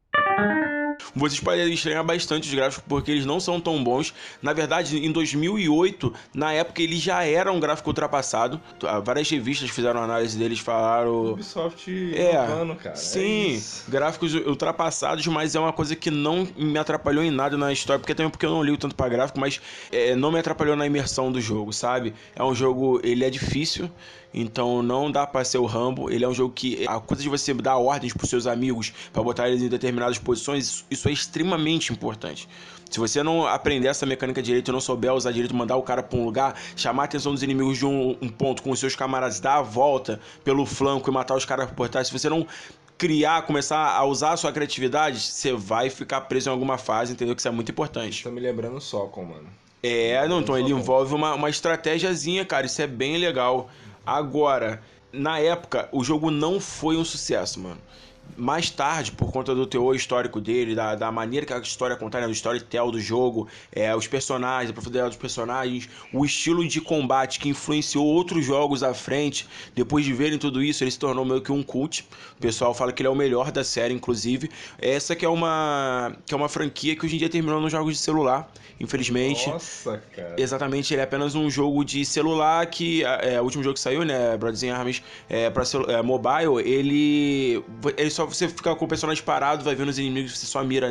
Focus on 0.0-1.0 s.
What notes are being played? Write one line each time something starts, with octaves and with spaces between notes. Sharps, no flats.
D5
G4
G#3
D#4
D4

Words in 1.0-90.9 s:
vocês podem estranhar bastante os gráficos porque eles não são tão bons. Na verdade, em 2008, na época ele já era um gráfico ultrapassado. Várias revistas fizeram análise deles, falaram Ubisoft é, inovando, cara. é sim, isso. gráficos ultrapassados, mas é uma coisa que não me atrapalhou em nada na história, porque também porque eu não ligo tanto pra gráfico, mas é, não me atrapalhou na imersão do jogo, sabe? É um jogo, ele é difícil, então não dá pra ser o Rambo, ele é um jogo que a coisa de você dar ordens pros seus amigos pra botar eles em determinadas posições, isso, é extremamente importante. Se você não aprender essa mecânica direito não souber usar direito, mandar o cara pra um lugar, chamar a atenção dos inimigos de um, um ponto com os seus camaradas, dar a volta pelo flanco e matar os caras por trás, se você não criar, começar a usar a sua criatividade, você vai ficar preso em alguma fase, entendeu? Que isso é muito importante. Tá me lembrando só com, mano. É, não, então ele envolve uma, uma estratégiazinha, cara, isso é bem legal. Agora, na época, o jogo não foi um sucesso, mano. Mais tarde, por conta do teor histórico dele, da, da maneira que a história é contada, né, do storytell do jogo, é, os personagens, a profundidade dos personagens, o estilo de combate que influenciou outros jogos à frente, depois de verem tudo isso, ele se tornou meio que um cult. O pessoal fala que ele é o melhor da série, inclusive. Essa que é uma, que é uma franquia que hoje em dia terminou nos jogos de celular, infelizmente. Nossa, cara. Exatamente, ele é apenas um jogo de celular que é o último jogo que saiu, né, Brothers in Arms, é, pra é, mobile, ele, ele só você fica com o personagem parado, vai vendo os inimigos, você só mira